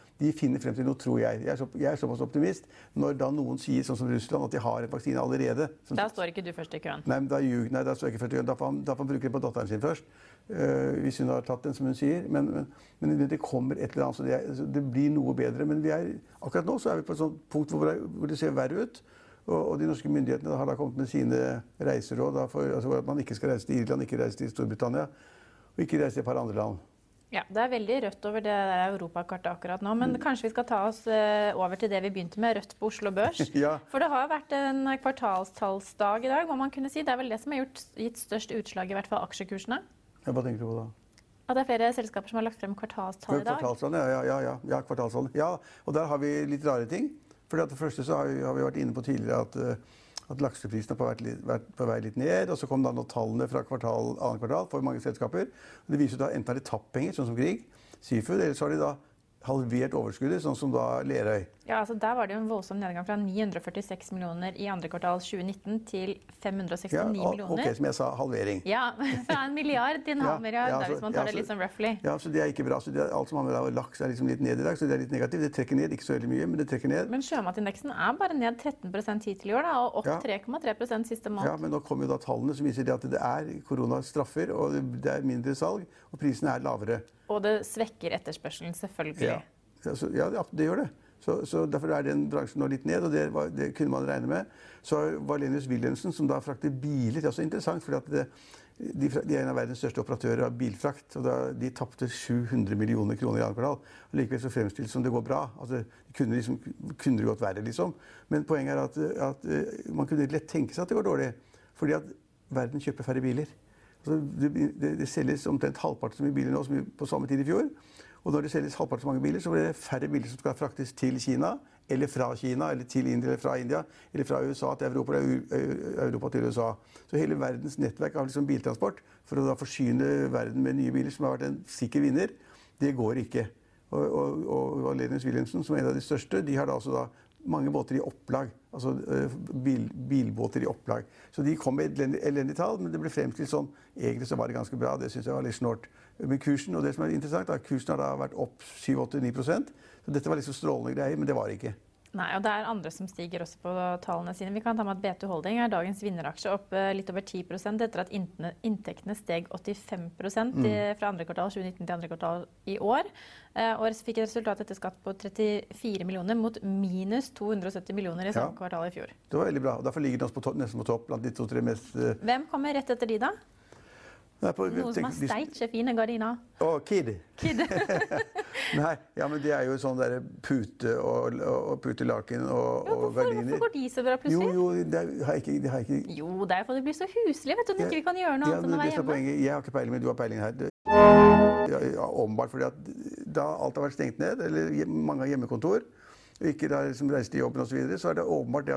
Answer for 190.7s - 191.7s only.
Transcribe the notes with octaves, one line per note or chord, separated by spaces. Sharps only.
E2 G#3 A5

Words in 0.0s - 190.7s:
de finner frem til noe, tror jeg. Jeg er, så, jeg er såpass optimist. Når da noen sier, sånn som Russland, at de har en vaksine allerede Da står ikke du først i køen? Nei, da, nei, da står jeg ikke først i køen. Da får han, da får han bruke det på datteren sin først. Uh, hvis hun har tatt den, som hun sier. Men, men, men det kommer et eller annet, så det, er, det, blir noe bedre. Men er, akkurat nå så er vi på et punkt hvor det ser verre ut. Og, de norske myndighetene har da kommet med sine reiseråd for altså at man ikke skal reise til Irland, ikke reise til Storbritannia og ikke reise til et par andre land. Ja, Det er veldig rødt over det europakartet akkurat nå. Men mm. kanskje vi skal ta oss uh, over til det vi begynte med, rødt på Oslo Børs. ja. For det har vært en kvartalstallsdag i dag, må man kunne si. Det er vel det som har gjort, gitt størst utslag i hvert fall aksjekursene? Ja, hva tenker du på da? At det er flere selskaper som har lagt frem kvartalstall i dag? Kvartalstall, ja, ja, ja, ja, kvartalstall. ja, og der har vi litt rare ting. For det første så har vi, har vi, vært inne på tidligere at, uh, at lakseprisene har vært, på vei litt ned. Og så kom da nå tallene fra kvartal, annet kvartal for mange selskaper. Og det viser da enten har de tapt penger, sånn som Grieg, Seafood, eller så har de da halvert overskuddet, sånn som da Lerøy. Ja, altså Der var det jo en voldsom nedgang fra 946 millioner i andre kvartal 2019 til 569 ja, millioner. Ok, Som jeg sa, halvering. Ja, Fra en milliard til en halv milliard, ja, altså, hvis man tar ja, det litt sånn roughly. Ja, så Det er ikke bra. så er, Alt som har med laks er liksom litt ned i dag, så det er litt negativt. Det trekker ned, ikke så veldig mye, men det trekker ned. Men sjømatindeksen er bare ned 13 hittil i år, da, og opp 3,3% siste måned. Ja, men nå kommer jo da tallene som viser at det er korona straffer, og det er mindre salg, og prisene er lavere. Og det svekker etterspørselen, selvfølgelig. Ja. Altså, ja, det gjør det. Så, så, Derfor er den bransjen nå litt ned, og det, var, det kunne man regne med. Så Valenius Wilhelmsen, som da frakter biler Det er også interessant, for de, de, er en av verdens største operatører av bilfrakt. og da, De tapte 700 millioner kroner i andre kvartal. og Likevel så fremstilles det som det går bra. Altså, det kunne, liksom, kunne det gått verre, liksom. Men poenget er at, at, man kunne lett tenke seg at det går dårlig. Fordi at verden kjøper færre biler. Altså, det, det, det, selges omtrent halvparten så mye biler nå som på samme tid i fjor. Og når det selges halvparten så mange biler, så blir det færre biler som skal fraktes til Kina, eller fra Kina, eller til India, eller fra India, eller fra USA til Europa, eller Europa til USA. Så hele verdens nettverk av liksom biltransport for å da forsyne verden med nye biler, som har vært en sikker vinner, det går ikke. Og, og, og Valenius Wilhelmsen, som er en av de største, de har da altså da mange båter i opplag. Altså bil, bilbåter i opplag. Så de kom med elendige tall, men det ble fremstilt sånn. Egentlig så var det ganske bra. Det syns jeg var litt snålt. Men kursen og det som er interessant, er at kursen har da vært opp 7-8-9 Så dette var liksom strålende greier, men det var det ikke. Nei, og det er andre som stiger også på tallene sine. Vi kan ta med at B2 Holding er dagens vinneraksje opp eh, litt over 10% etter at inntektene steg 85 mm. fra andre kvartal 2019 til andre kvartal i år. Eh, og fikk et resultat etter skatt på 34 millioner mot minus 270 millioner i samme ja. kvartal i fjor. Det var veldig bra. og Derfor ligger den på nesten på topp blant de to-tre mest. Hvem kommer rett etter de, da? På, Noe som har steikje fine gardiner. Å, Kid. Kid. Nei, ja, men det er jo sånn derre pute og, og putelaken og, ja, og gardiner. Hvorfor går de så bra plutselig? Jo, jo, det har ikke, det har ikke. Jo, det er fordi det blir så huslig, vet du. Når ikke vi kan gjøre noe ja, annet enn å være hjemme. Poenget. Jeg har ikke peiling, men du har peiling her.